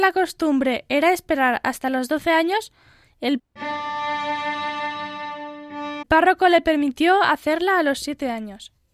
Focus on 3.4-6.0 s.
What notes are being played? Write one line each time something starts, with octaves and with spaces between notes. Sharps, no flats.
D4
D4